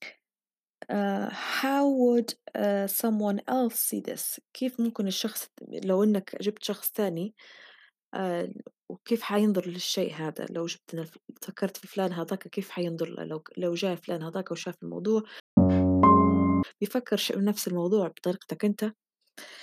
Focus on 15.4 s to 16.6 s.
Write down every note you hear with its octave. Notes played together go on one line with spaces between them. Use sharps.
F#2
G#3 C6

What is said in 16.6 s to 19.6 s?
بيفكر نفس الموضوع بطريقتك أنت.